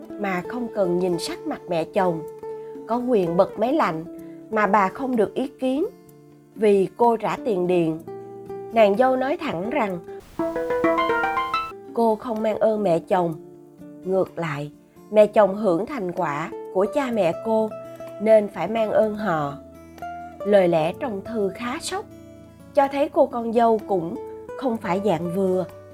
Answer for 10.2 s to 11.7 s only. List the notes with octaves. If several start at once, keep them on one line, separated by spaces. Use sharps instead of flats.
E4
B4
B4
E4
C6
A#4
G5
C6
E6